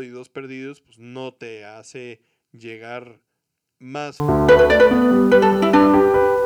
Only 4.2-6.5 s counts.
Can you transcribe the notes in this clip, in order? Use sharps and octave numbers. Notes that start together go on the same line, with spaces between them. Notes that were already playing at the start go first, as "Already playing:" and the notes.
Already playing: D3
D2
A3 B4
B4
A3 D5
B4
B3
G3
G3 B4
A4
G3
E4
D4 B4
G4
B4